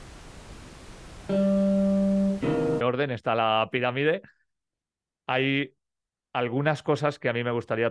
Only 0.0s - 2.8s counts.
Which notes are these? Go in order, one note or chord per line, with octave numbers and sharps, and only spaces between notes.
G3
C3 D#3 E3 A#3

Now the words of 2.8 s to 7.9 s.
orden está la pirámide, hay algunas cosas que a mí me gustaría